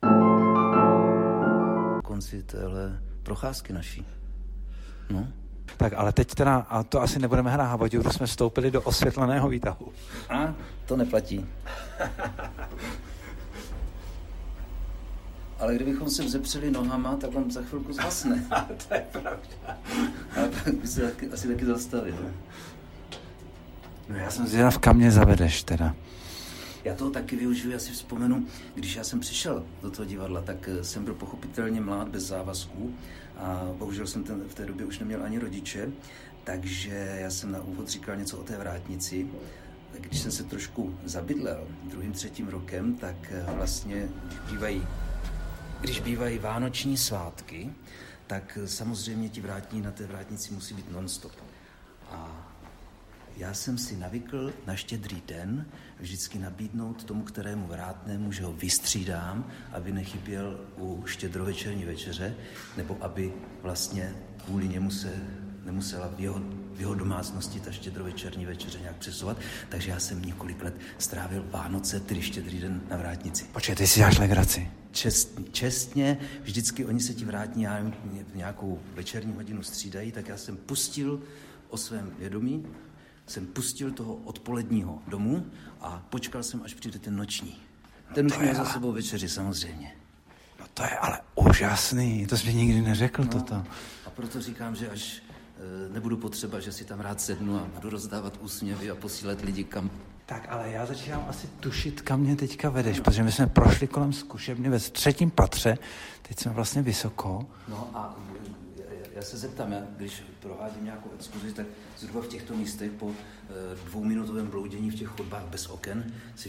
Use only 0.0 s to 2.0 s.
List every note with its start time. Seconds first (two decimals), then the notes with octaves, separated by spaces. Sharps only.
0.03 A1 A2 F3 A3 E6
0.21 C6
0.38 C6
0.55 D6
0.72 A1 A2 F3 A3 E6
1.42 A1 A2 F3 A3 F6
1.60 D6
1.77 B5